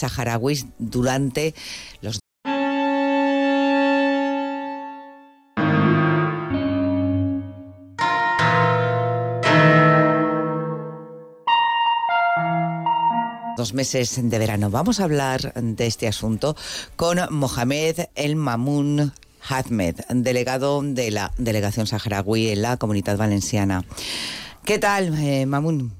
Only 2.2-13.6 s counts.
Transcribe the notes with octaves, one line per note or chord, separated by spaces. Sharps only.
C#4 A5
G#1 A2 D#3
E4 F4
G2 C#4 D#5
F4 A#4
A#2 E3 F4 F5 C6
D#3 E3 A3 E4 D#5 E5
A#5
A#5
F5
E3
A#5
A#3